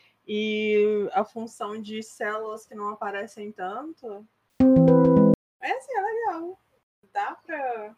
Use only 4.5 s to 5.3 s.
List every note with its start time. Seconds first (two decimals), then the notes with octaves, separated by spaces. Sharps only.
4.60 C4
4.76 E3
4.88 B4
5.05 B4
5.17 G#3